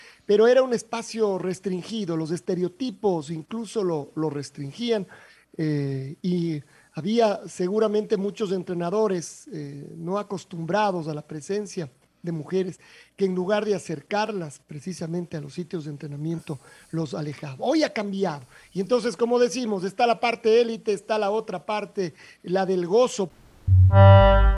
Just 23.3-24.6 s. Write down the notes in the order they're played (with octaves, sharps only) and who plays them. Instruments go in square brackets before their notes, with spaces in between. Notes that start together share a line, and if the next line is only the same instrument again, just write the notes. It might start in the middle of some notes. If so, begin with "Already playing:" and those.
[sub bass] F#2
[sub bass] G2 [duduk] G3
[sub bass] G#1